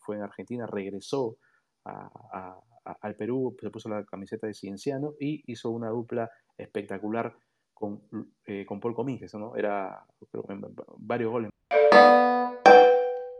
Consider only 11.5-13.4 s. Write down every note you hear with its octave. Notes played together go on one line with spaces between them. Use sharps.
A4 D5 F5
B3 C5 D5 F5
B4 F#5 G5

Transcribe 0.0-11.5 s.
fue en Argentina, regresó al Perú, se puso la camiseta de Cienciano y hizo una dupla espectacular con, eh, con Paul Cominges. ¿no? Era, varios goles